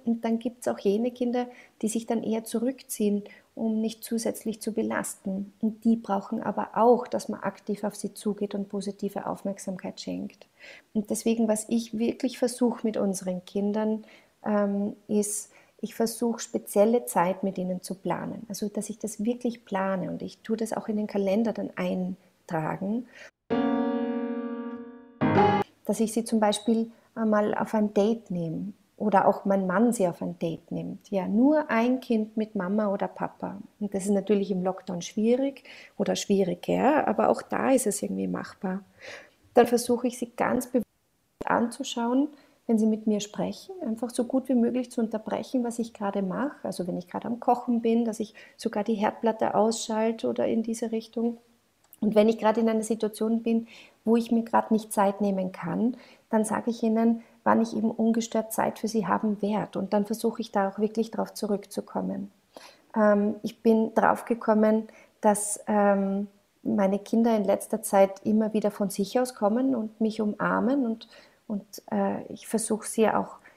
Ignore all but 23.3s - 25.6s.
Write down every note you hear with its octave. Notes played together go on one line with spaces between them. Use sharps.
A#3 B3 C#4
G#1 A2 D#3
G3 G#4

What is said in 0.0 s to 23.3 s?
Und dann gibt es auch jene Kinder, die sich dann eher zurückziehen, um nicht zusätzlich zu belasten. Und die brauchen aber auch, dass man aktiv auf sie zugeht und positive Aufmerksamkeit schenkt. Und deswegen, was ich wirklich versuche mit unseren Kindern, ähm, ist, ich versuche spezielle Zeit mit ihnen zu planen. Also, dass ich das wirklich plane und ich tue das auch in den Kalender dann eintragen,